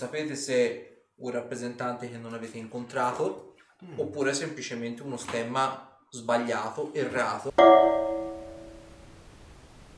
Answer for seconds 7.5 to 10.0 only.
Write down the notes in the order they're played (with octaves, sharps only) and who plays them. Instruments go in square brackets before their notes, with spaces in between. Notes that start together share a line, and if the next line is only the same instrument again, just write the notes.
[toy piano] E4 C#5 D5 E5 F#5 D6